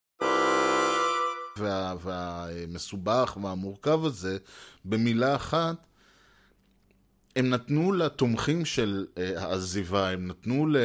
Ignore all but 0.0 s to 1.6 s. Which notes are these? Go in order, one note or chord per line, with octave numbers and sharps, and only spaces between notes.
C2 F4 B4 D6 E6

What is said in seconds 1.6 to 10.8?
וה, והמסובך והמורכב הזה, במילה אחת, הם נתנו לתומכים של uh, העזיבה, הם נתנו